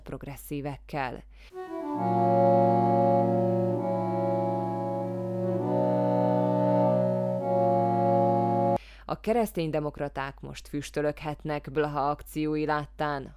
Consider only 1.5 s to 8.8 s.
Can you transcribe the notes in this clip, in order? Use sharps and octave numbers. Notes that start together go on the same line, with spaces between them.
F#4
E4
D4
A#2 F#3 A#3 C#4
D4
A#2 F#3 C#4 E4
F#4
E4
B2 F#3 B3 D4
A#2 F#3 A#3 C#4